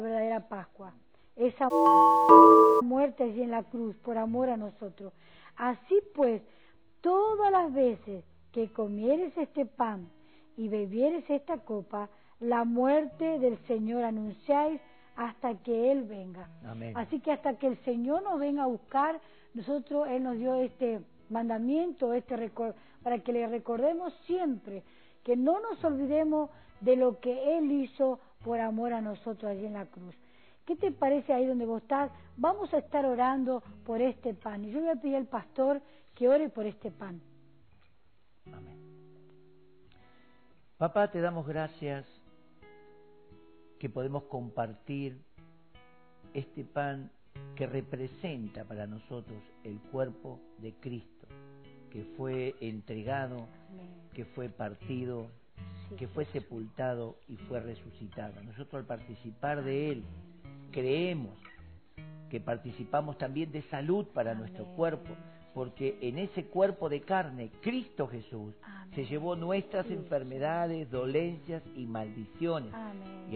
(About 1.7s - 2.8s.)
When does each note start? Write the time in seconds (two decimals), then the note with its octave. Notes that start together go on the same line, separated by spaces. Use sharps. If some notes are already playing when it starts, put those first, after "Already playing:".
Already playing: E4 B4 D5 A5 C#6
1.85 A5 C#6
2.29 E4 A4 D5 B5 D6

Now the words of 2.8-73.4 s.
muerte allí en la cruz por amor a nosotros. Así pues, todas las veces que comieres este pan y bebieres esta copa, la muerte del Señor anunciáis hasta que Él venga. Así que hasta que el Señor nos venga a buscar, nosotros Él nos dio este mandamiento, este para que le recordemos siempre, que no nos olvidemos de lo que Él hizo por amor a nosotros allí en la cruz. ¿Qué te parece ahí donde vos estás? Vamos a estar orando por este pan. Y yo voy a pedir al pastor que ore por este pan. Amén. Papá, te damos gracias que podemos compartir este pan que representa para nosotros el cuerpo de Cristo, que fue entregado, que fue partido, que fue sepultado y fue resucitado. Nosotros al participar de Él, creemos que participamos también de salud para nuestro cuerpo, porque en ese cuerpo de carne, Cristo Jesús se llevó nuestras enfermedades, dolencias y maldiciones. Y